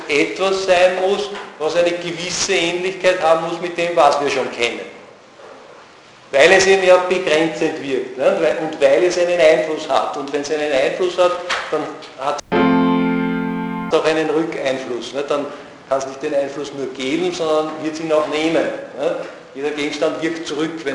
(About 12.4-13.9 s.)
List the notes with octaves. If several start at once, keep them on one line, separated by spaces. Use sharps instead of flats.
F3 A3 C4 F4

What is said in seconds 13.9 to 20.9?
es auch einen Rückeinfluss. Ne? Dann kann es nicht den Einfluss nur geben, sondern wird ihn auch nehmen. Ne? Jeder Gegenstand wirkt zurück, wenn